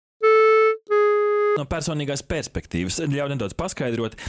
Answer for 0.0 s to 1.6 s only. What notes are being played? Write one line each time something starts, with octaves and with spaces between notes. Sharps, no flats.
A4
G#4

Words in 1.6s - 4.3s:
no personīgās perspektīvas. Ļauj nedaudz paskaidrot,